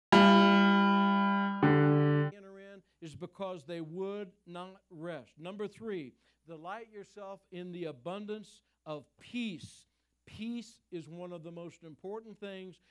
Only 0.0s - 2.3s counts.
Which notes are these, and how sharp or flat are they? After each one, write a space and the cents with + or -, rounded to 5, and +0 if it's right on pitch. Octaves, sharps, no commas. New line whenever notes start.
G3 +25 F4 -45
D3 +0 G4 -10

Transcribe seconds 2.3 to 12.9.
enter in is because they would not rest. Number three, delight yourself in the abundance of peace. Peace is one of the most important things